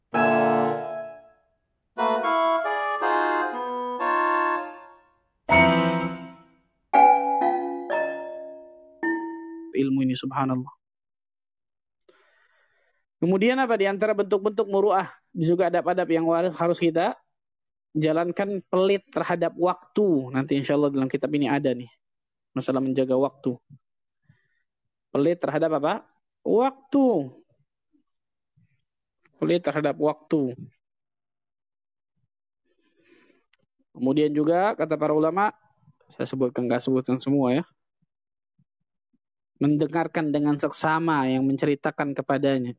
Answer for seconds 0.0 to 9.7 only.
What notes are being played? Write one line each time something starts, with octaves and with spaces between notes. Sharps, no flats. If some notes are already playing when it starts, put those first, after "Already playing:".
A#2 D3 A#3 E5 G#5
A3 A#3 F#4 B4
E4 F5 C#6
G#4 D5
D#4 F4 F#4 G#4 C5
B3
D#4 F4 C#5 A5
E3 F3 C4 E5 A#5 C#7
C#4 B4 D5 F5 G5 G#5
C#4 F4 F5
D5 D#5 A#5
E4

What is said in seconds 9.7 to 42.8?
ilmu ini subhanallah. Kemudian apa? Di antara bentuk-bentuk muruah juga adab-adab yang harus kita jalankan pelit terhadap waktu. Nanti insya Allah dalam kitab ini ada nih masalah menjaga waktu. Pelit terhadap apa? Waktu. Pelit terhadap waktu. Kemudian juga kata para ulama, saya sebutkan nggak sebutkan semua ya mendengarkan dengan seksama yang menceritakan kepadanya.